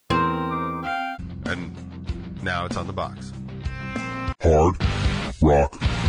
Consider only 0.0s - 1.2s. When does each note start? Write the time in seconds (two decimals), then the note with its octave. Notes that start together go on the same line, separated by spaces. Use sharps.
0.10 E2 C4 A#4
0.50 D#4 C5 D6
0.83 F5 G5